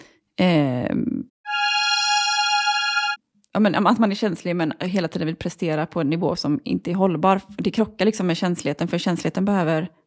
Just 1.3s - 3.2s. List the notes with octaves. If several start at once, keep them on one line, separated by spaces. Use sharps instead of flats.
G#5 F6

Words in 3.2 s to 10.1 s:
ja, men, att man är känslig men hela tiden vill prestera på en nivå som inte är hållbar. Det krockar liksom med känsligheten, för känsligheten behöver,